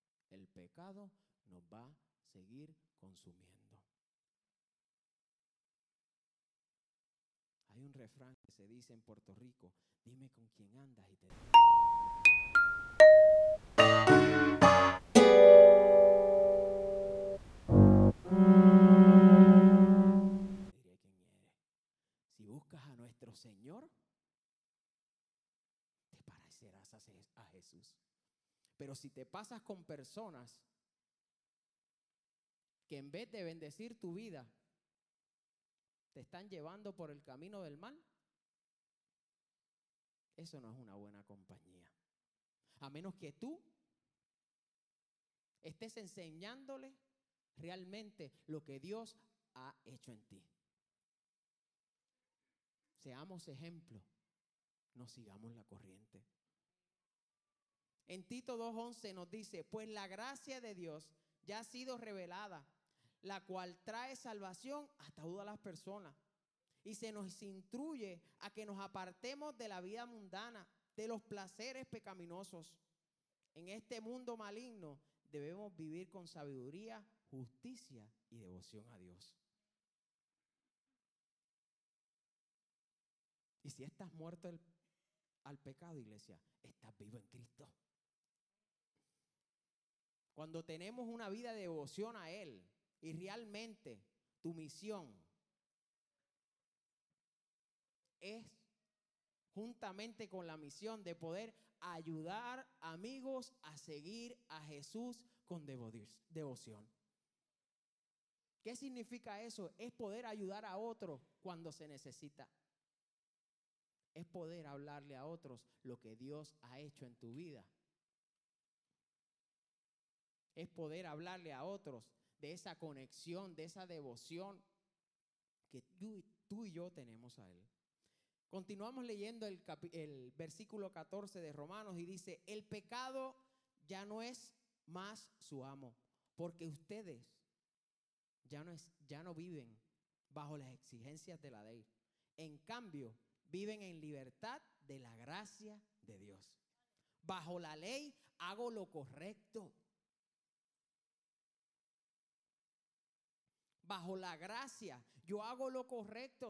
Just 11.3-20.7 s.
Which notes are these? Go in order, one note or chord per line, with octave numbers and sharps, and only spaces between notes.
A#5
D#7
F6
D#5
A2 D5 D#5 D#6 A#6 F7
G#2 D3 F#4
F#2 D5 G#5 C#6 D#6
G3 B3 G#4 D5
G1
F#3 G3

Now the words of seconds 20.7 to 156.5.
diré quién eres. Si buscas a nuestro Señor, te parecerás a Jesús. Pero si te pasas con personas que en vez de bendecir tu vida, te están llevando por el camino del mal, eso no es una buena compañía. A menos que tú estés enseñándole realmente lo que Dios ha hecho en ti. Seamos ejemplo, no sigamos la corriente. En Tito 2.11 nos dice, pues la gracia de Dios ya ha sido revelada, la cual trae salvación a todas las personas. Y se nos instruye a que nos apartemos de la vida mundana, de los placeres pecaminosos. En este mundo maligno debemos vivir con sabiduría, justicia y devoción a Dios. Y si estás muerto al pecado, iglesia, estás vivo en Cristo. Cuando tenemos una vida de devoción a Él y realmente tu misión es juntamente con la misión de poder ayudar amigos a seguir a Jesús con devoción. ¿Qué significa eso? Es poder ayudar a otro cuando se necesita. Es poder hablarle a otros lo que Dios ha hecho en tu vida. Es poder hablarle a otros de esa conexión, de esa devoción que tú, y yo tenemos a Él. Continuamos leyendo el, el versículo 14 de Romanos y dice, el pecado ya no es más su amo, porque ustedes ya no, es, ya no viven bajo las exigencias de la ley. En cambio, viven en libertad de la gracia de Dios. Bajo la ley hago lo correcto. Bajo la gracia yo hago lo correcto.